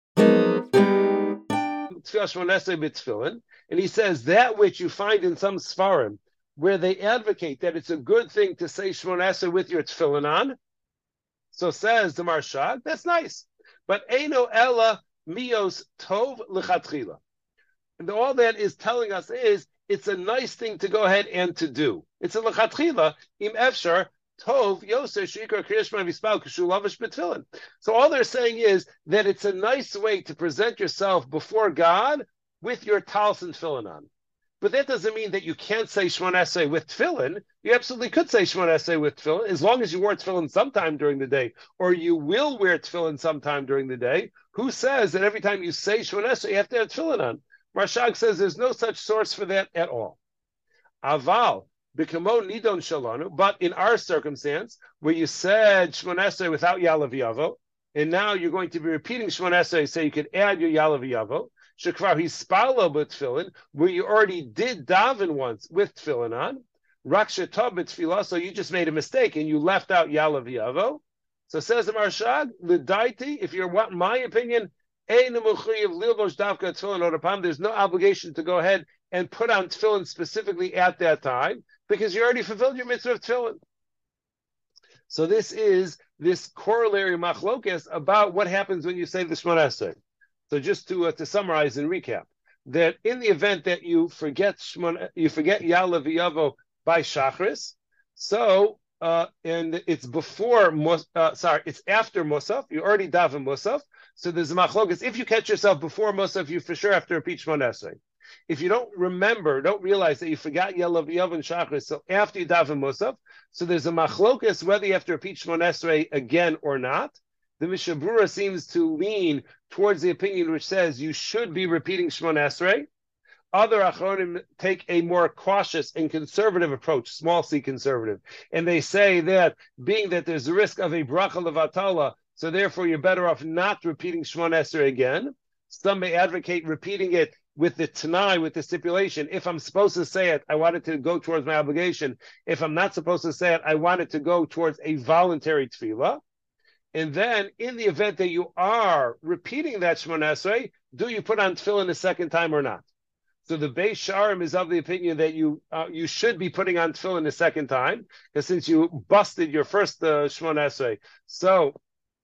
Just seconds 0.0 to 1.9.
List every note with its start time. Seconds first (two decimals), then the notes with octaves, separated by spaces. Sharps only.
0.17 F3 F#3 G#3 A#3 B3 D#4
0.73 G3 G#3 B3 C4 D#4 G4
1.50 D4 G5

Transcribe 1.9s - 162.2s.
and he says that which you find in some svarim, where they advocate that it's a good thing to say Shmon with your tefillin on. So says the Marshag, that's nice. But Eino Ella Mios Tov Lechatchila. And all that is telling us is it's a nice thing to go ahead and to do. It's a lechatchila im efshar tov yoser shikar kriyashma vispal kishulavish betfilin. So all they're saying is that it's a nice way to present yourself before God with your talis and tefillin on. But that doesn't mean that you can't say Shemon Esrei with tefillin. You absolutely could say Shemon Esrei with tefillin, as long as you wore tefillin sometime during the day, or you will wear tefillin sometime during the day. Who says that every time you say Shemon Esrei, you have to have tefillin on? Marshag says there's no such source for that at all. Aval, Bikamo Nidon Shalanu, but in our circumstance, where you said Shmon without Yalav Yavo, and now you're going to be repeating Shmon so you could add your Yalav Yavo, Shekvar Hispalo B'Tfilin, where you already did daven once with Tfilin on, Rakshatov B'Tfilah, so you just made a mistake and you left out Yalav Yavo. So says the Marshag, L'daiti, if you're want my opinion, tefillin there's no obligation to go ahead and put on tefillin specifically at that time because you already fulfilled your mitzvah of tefillin. So this is this corollary machlokes about what happens when you say the Shemon So just to uh, to summarize and recap, that in the event that you forget Shmon, you forget Yalav Yavo by Shachris, so uh, and it's before, uh, sorry, it's after Musaf. You already daven Musaf. So there's a machlokas. If you catch yourself before Musaf, you for sure have to repeat Shmon Esrei. If you don't remember, don't realize that you forgot Yelav Yav and Shachris, so after you daven Musaf, so there's a machlokas whether you have to repeat Shmon Esrei again or not. The Mishna Berura seems to lean towards the opinion which says you should be repeating Shmon Esrei. Other Achronim take a more cautious and conservative approach, small c conservative, and they say that being that there's a risk of a bracha levatala, so therefore you're better off not repeating Shmon Esrei again. Some may advocate repeating it with the Tanai, with the stipulation. If I'm supposed to say it, I want it to go towards my obligation. If I'm not supposed to say it, I want it to go towards a voluntary tefillah. And then, in the event that you are repeating that Shemon Esrei, do you put on tefillin a second time or not? So the Beis Sharim is of the opinion that you uh, you should be putting on tefillin a second time, because since you busted your first uh, Shemon so